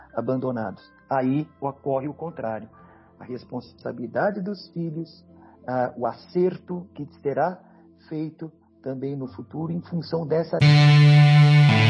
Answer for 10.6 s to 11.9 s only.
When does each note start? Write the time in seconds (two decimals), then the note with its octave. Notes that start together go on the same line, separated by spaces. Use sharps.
10.61 D3
11.69 A2